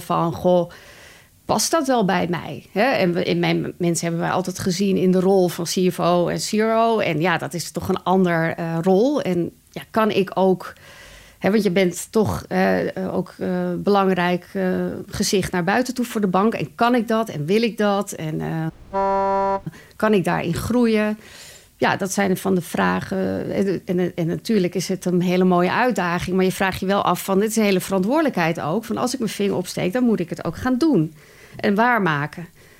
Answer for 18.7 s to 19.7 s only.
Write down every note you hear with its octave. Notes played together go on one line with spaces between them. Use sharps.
G3